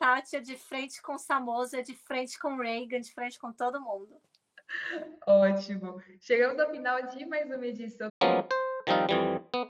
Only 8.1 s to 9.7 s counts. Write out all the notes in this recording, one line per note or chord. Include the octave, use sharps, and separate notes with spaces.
F3 F#3 G#3 A#3 B3 C#4
C5
D#3 F3 G3 C4 D#4 F4
F2 E3 G3
B3